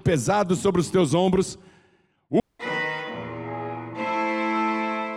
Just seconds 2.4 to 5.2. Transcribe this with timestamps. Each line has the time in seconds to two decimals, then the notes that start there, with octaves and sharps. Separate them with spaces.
2.59 D#3 B4
3.07 E2 A#2
3.46 G#4
3.95 A3 E4 C5 A5